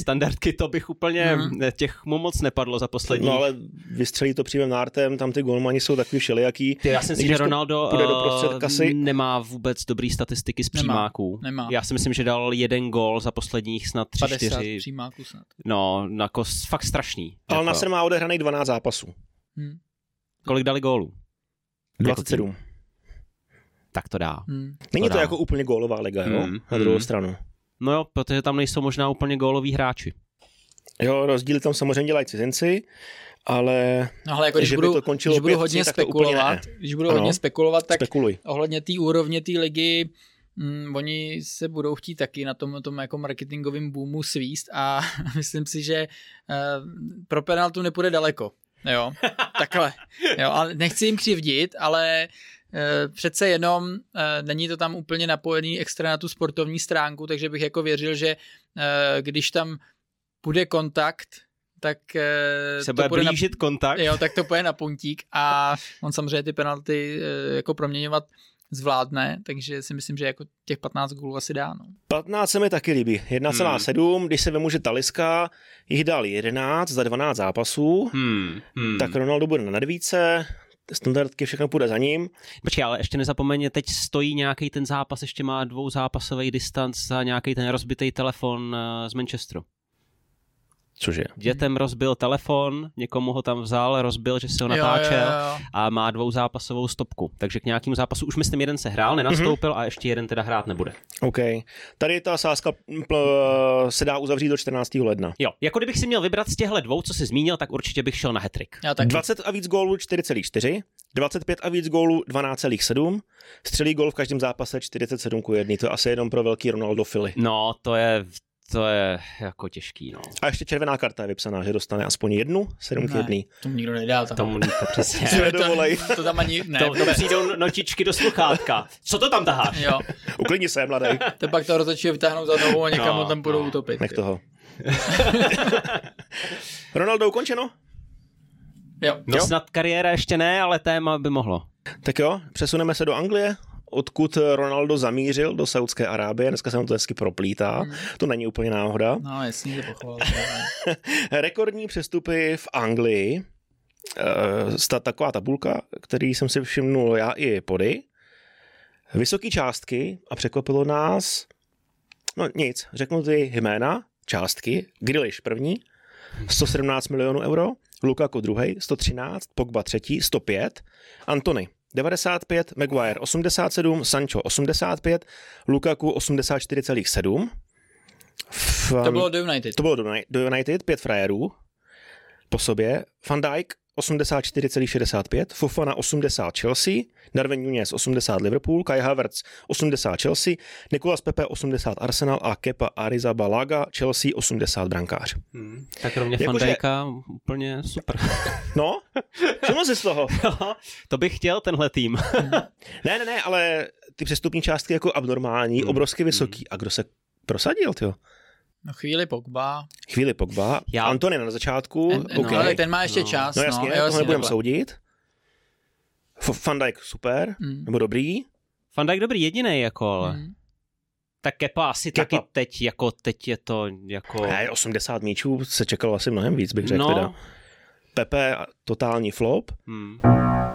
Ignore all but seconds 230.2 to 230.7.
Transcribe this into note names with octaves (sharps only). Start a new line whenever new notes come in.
B1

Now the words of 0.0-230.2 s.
standardky to bych úplně, hmm. těch mu moc nepadlo za poslední. No ale vystřelí to přímým nártem, tam ty golmani jsou takový všelijaký. Ty, já si myslím, že Ronaldo do kasy... nemá vůbec dobrý statistiky z přímáků. Nemá, nemá. Já si myslím, že dal jeden gol za posledních snad tři, 50 čtyři. přímáků snad. No, jako fakt strašný. Ale jako... Nasr má odehraných 12 zápasů. Hmm. Kolik dali gólů? 27. Jako tak to dá. Hmm. Není to, to dá. jako úplně gólová liga, jo? Hmm. Na druhou hmm. stranu. No jo, protože tam nejsou možná úplně góloví hráči. Jo, rozdíly tam samozřejmě dělají cizinci, ale, no, ale jako když budu, to končilo když budu hodně spekulovat, když budu ano, hodně spekulovat, tak Spekuluj. ohledně té úrovně té ligy mm, oni se budou chtít taky na tom, tom jako marketingovém boomu svíst a myslím si, že uh, pro penaltu nepůjde daleko. Jo, takhle. Jo, ale nechci jim křivdit, ale e, přece jenom e, není to tam úplně napojený extra na tu sportovní stránku, takže bych jako věřil, že e, když tam bude kontakt, tak se bude blížit na, kontakt. Jo, tak to půjde na puntík a on samozřejmě ty penalty jako proměňovat zvládne, takže si myslím, že jako těch 15 gólů asi dá. No. 15 se mi taky líbí. 1,7, hmm. když se vemůže Taliska, jich dal 11 za 12 zápasů, hmm. Hmm. tak Ronaldo bude na nedvíce, standardky, všechno půjde za ním. Počkej, ale ještě nezapomeň, teď stojí nějaký ten zápas, ještě má dvouzápasový distanc za nějaký ten rozbitý telefon eh, z Manchesteru. Cože? Dětem rozbil telefon, někomu ho tam vzal, rozbil, že se ho natáčel Jo, jo, jo. a má dvouzápasovou stopku. Takže k nějakému zápasu už myslím jeden se hrál, nenastoupil a ještě jeden teda hrát nebude. OK. Tady ta sázka pl- se dá uzavřít do 14. ledna. Jo, jako kdybych si měl vybrat z těchto dvou, co jsi zmínil, tak určitě bych šel na hetrik. Já taky. 20 a víc gólů 4,4, 25 a víc gólů 12,7, střelí gól v každém zápase 47 ku 1. To je asi jenom pro velký Ronaldo Fili. No, to je, to je jako těžký, no. A ještě červená karta je vypsaná, že dostane aspoň jednu, 7 k 1. Ne, tomu nikdo nedá. Tam. Tomu to přesně. To, to, tam ani, ne, To, to přijdou notičky do sluchátka. Co to tam taháš? Jo, Uklidni se, mladý. to pak to rozhodčí vytáhnou za nohu a někam No, ho tam budou no. utopit. Nech toho. Ronaldo ukončeno? Jo. No Jo. snad kariéra ještě ne, ale téma by mohlo. Tak jo, přesuneme se do Anglie, odkud Ronaldo zamířil do Saudské Arábie. Dneska se mu to hezky proplítá. To není úplně náhoda. No, jasně, že pochval. Rekordní přestupy v Anglii. Eh, sta- taková tabulka, který jsem si všimnul já i pody. Vysoké částky a překvapilo nás, no nic, řeknu ty jména, částky, Grealish první, 117 milionů euro, Lukaku druhý, 113, Pogba třetí, 105, Antony 95, Maguire 87, Sancho 85, Lukaku 84,7. V, To bylo do United. to bylo do, do United, pět frajerů po sobě. Van Dijk 84,65, Fofana 80 Chelsea, Darwin Nunez 80 Liverpool, Kai Havertz 80 Chelsea, Nikolas Pepe 80 Arsenal a Kepa Arrizabalaga Chelsea 80 brankář. Tak kromě Jakože- Fandajka úplně super. No, všiml jsi z toho? to bych chtěl, tenhle tým. Ne, ne, ne, ale ty přestupní částky jako abnormální, Hmm. obrovsky vysoký. A kdo se prosadil, jo? No chvíli Pogba. Chvíli Pogba, Já-. Antony na začátku, En, OK. no, ale ten má ještě No. čas. No jasně, no, no, toho nebudeme soudit. Van Dijk super, Mm. nebo dobrý. Fandajk dobrý jediný jako, ale. Mm. Tak Kepa asi Kepa. taky teď, jako teď je to jako... Ne, 80 míčů se čekalo asi mnohem víc, bych řekl no, teda. Pepe totální flop, hmm.